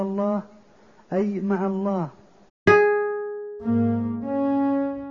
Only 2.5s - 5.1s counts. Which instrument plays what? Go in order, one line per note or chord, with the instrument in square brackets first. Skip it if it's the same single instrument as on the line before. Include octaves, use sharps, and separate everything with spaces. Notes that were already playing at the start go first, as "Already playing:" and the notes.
[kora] G#4
[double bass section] G#2 A#3
C#4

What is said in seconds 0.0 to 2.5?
الله أي مع الله